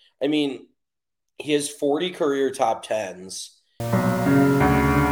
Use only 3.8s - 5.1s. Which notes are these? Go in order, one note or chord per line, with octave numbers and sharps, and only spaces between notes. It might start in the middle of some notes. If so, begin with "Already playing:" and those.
Already playing: A#2
B1
C#3
D2
D3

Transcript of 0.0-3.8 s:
I mean, he has 40 career top tens